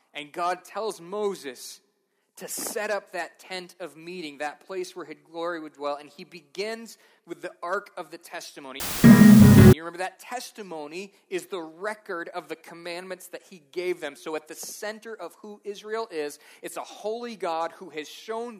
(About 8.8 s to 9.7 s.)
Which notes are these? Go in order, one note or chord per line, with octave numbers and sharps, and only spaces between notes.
C3 G3 G#3 A#3
G2 C3 G#3
A1 C3 F#3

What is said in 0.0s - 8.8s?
And God tells Moses, to set up that tent of meeting, that place where his glory would dwell. And he begins with the ark of the testimony.